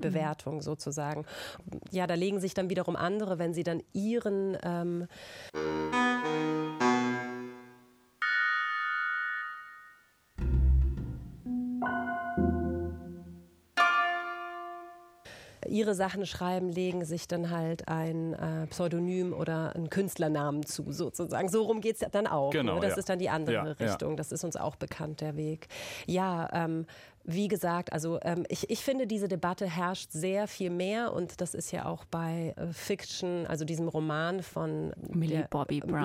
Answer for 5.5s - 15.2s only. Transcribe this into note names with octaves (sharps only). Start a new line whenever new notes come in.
D#2
B3
D#3
B2
D#6 F6 F#6 A6 A#6 C#7
B1 E3
C2
F4
A#1
B3
F5 C6 F#6
E2 F3
F4 D6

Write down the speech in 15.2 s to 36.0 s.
ihre Sachen schreiben, legen sich dann halt ein äh, Pseudonym oder einen Künstlernamen zu, sozusagen. So rum geht es dann auch. Genau, ne? Das ja. ist dann die andere Ja, Richtung. ja. Das ist uns auch bekannt, der Weg. Ja, ähm, wie gesagt, also ähm, ich, ich finde, diese Debatte herrscht sehr viel mehr und das ist ja auch bei äh, Fiction, also diesem Roman von Millie der- Bobby Brown.